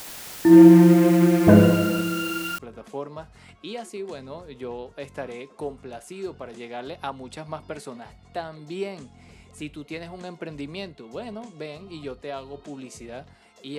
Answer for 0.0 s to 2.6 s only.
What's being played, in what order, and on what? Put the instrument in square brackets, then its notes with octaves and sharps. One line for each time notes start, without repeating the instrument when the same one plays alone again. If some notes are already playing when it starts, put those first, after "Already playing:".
[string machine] F3 [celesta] E4
[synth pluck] G#2 G#3 B4 [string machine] F6